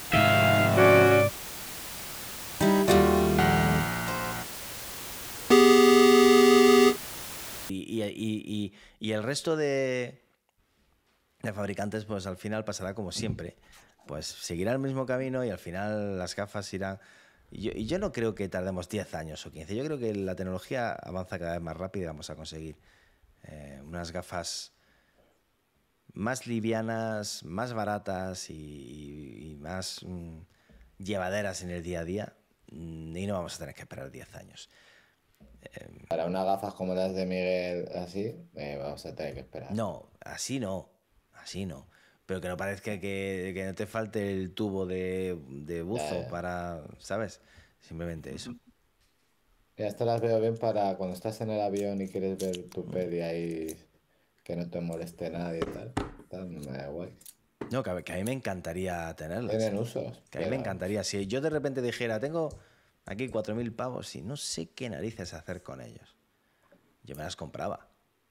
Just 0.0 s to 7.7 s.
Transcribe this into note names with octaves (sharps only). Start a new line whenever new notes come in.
F2 G#2 C3 D#3 E5 F5
C#4 F#4 D5
G3 D#4 E4
D#2 G3 A3 F4 F#4 D5
A#1 F#5
C5
B3 G4 G#4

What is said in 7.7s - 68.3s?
Y, y- y- y- y el resto de, de fabricantes, pues al final pasará como siempre. Pues seguirá el mismo camino y al final las gafas irán. Y yo, yo no creo que tardemos 10 años o 15. Yo creo que la tecnología avanza cada vez más rápido y vamos a conseguir eh, unas gafas más livianas, más baratas y, y más mm, llevaderas en el día a día. Mm, Y no vamos a tener que esperar 10 años. Para unas gafas como las de Miguel, así, eh, vamos a tener que esperar. No, así no. Así no. Pero que no parezca que, que no te falte el tubo de, de buzo Ya, ya. para. ¿Sabes? Simplemente eso. Y estas las veo bien para cuando estás en el avión y quieres ver tu peli ahí, que no te moleste nadie y tal. Tal, me da guay. No, que a, que a mí me encantaría tenerlas. Tienen usos. Que a mí me encantaría. Si yo de repente dijera, tengo aquí 4.000 pavos y no sé qué narices hacer con ellos, yo me las compraba.